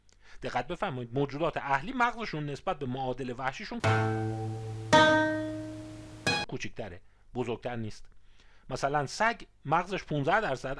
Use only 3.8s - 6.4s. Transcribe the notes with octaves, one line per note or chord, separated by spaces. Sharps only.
A2
D#4
G#5